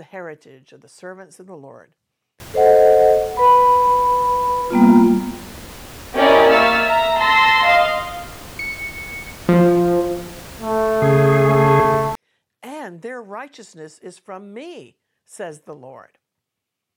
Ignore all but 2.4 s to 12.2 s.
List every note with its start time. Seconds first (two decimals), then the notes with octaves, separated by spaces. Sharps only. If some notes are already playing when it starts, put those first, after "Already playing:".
2.54 A4 C5 D#5 F#5
3.37 B4 B5
4.70 G3 A#3 B3 F4
6.19 C#4 E4 G4 A#4 D5 D#5
6.50 A#3 E5 C#6 E6 F6 A6
6.83 E5 A#5
7.17 A5 C6 E6 A#6
7.64 D#5 F5 C6
8.59 C#7
9.49 F3
10.60 A3
11.02 C#3 G#4
11.48 A3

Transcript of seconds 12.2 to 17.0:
And their righteousness is from me says the Lord.